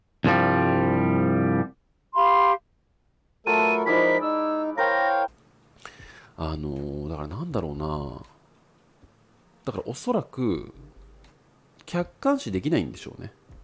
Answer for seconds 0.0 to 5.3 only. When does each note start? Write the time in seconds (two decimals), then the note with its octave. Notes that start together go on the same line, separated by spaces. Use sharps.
0.25 C2 G2 F3 G3
2.14 G4 F5 B5 C6
3.47 F#3 A3 F4 A4 A#4 A5 D#7
3.59 B4
3.86 F3 G#3 D#4 E4 A#4 D5 B6
4.21 D#4 E6
4.78 A#4 C5 C#5 F5 G5 A#6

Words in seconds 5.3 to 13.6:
あのだからなんだろうな。だからおそらく客観視できないんでしょうね。